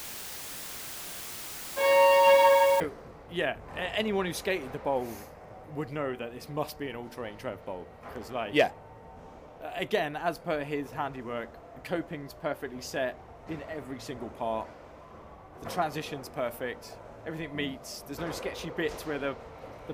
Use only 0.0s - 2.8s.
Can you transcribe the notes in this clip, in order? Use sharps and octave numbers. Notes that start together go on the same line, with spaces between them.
C#5 A#5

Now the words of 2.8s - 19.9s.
So- yeah, anyone who skated the bowl would know that this must be an all-terrain Trev bowl because, like, Yeah, again, as per his handiwork, the coping's perfectly set in every single part. The transition's perfect. Everything meets. There's no sketchy bits where the the